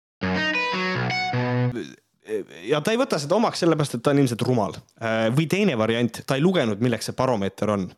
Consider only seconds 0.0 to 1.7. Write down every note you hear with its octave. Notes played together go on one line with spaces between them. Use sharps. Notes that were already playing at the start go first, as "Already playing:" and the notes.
F#2
D#4
B4
F#3
B1
F#5
B2